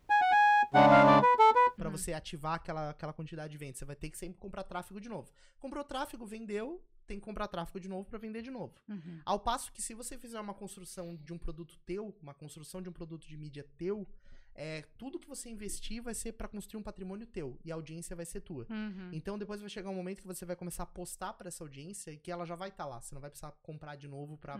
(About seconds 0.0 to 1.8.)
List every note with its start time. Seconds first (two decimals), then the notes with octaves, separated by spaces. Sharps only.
0.10 G#5
0.21 F#5
0.32 G#5
0.74 C#3 G#3 D4 F#5
0.91 F5
1.07 D5
1.23 B4
1.39 A4
1.55 B4